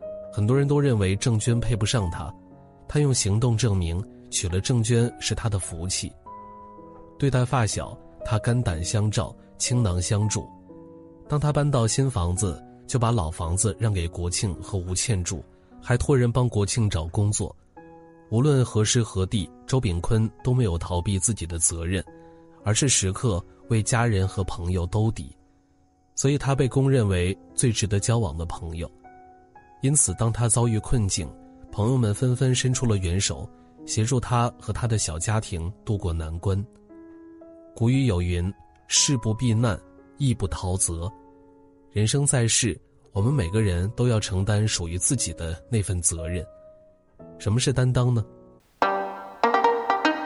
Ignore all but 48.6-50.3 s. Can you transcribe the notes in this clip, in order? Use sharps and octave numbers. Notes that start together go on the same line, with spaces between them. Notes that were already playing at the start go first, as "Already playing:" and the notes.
G3
A#3
G4
A#4
G4
D#4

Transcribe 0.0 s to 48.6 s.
很多人都认为郑娟配不上他，他用行动证明娶了郑娟是他的福气。对待发小，他肝胆相照，倾囊相助。当他搬到新房子，就把老房子让给国庆和吴倩住，还托人帮国庆找工作。无论何时何地，周秉坤都没有逃避自己的责任。而是时刻为家人和朋友兜底，所以他被公认为最值得交往的朋友。因此，当他遭遇困境，朋友们纷纷伸出了援手，协助他和他的小家庭渡过难关。古语有云：“事不避难，义不逃责。”人生在世，我们每个人都要承担属于自己的那份责任。什么是担当呢？